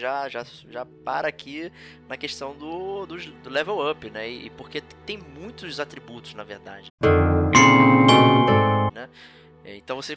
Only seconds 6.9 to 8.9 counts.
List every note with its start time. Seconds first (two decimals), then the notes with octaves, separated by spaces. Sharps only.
7.03 F2 D3 D#3
7.55 A#2 C#3 C4 C6 C7 C#7
8.09 B2 A3 G#5 G7
8.47 G#2 C4 A4 D5